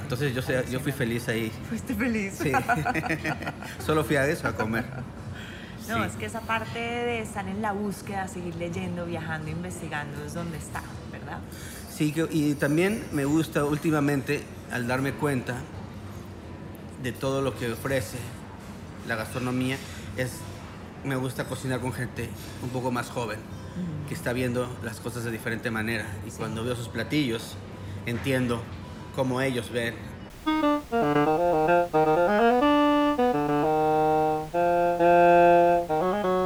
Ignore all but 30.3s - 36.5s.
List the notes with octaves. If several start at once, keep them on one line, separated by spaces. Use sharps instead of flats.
D#4
D4
A#3
D3
D3
D#3
F3
D#3
F3
D#3
D#3
F3
G#3
A#3
B3
D4
B3
D3
D3
D#3
F3
F3
D#3
F#3
G#3
F#3